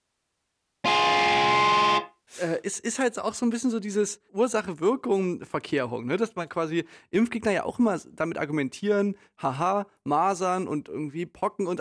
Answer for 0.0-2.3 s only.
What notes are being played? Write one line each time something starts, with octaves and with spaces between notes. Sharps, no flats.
F4 G#4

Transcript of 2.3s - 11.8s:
Äh, es ist halt auch so ein bisschen so dieses Ursache-Wirkung-Verkehrung, ne? dass man quasi Impfgegner ja auch immer damit argumentieren, haha, Masern und irgendwie Pocken und